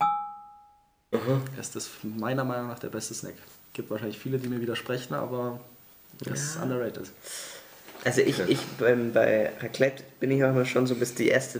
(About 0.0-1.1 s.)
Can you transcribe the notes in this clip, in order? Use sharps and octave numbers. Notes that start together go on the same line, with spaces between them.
G#5 D#6 E6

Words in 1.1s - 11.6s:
Ist das meiner Meinung nach der beste Snack. Gibt wahrscheinlich viele, die mir widersprechen, aber das ist underrated. Also ich, ich beim, bei Raclette bin ich auch immer schon so bis, die erste,